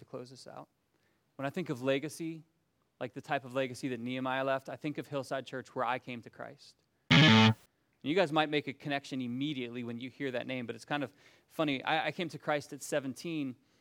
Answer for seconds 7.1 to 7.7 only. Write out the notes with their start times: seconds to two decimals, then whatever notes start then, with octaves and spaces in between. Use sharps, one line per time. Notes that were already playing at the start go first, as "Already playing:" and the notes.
7.11 E2
7.17 C#3
7.22 D#3
7.27 A2